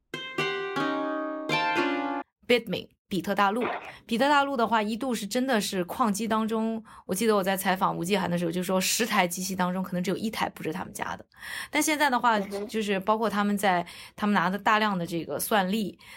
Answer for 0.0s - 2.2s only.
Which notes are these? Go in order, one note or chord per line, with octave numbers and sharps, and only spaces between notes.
C5
G4 F#5 C6
C#4 D#4
C5 F5 G5 A5
C#4 D4 F4 B4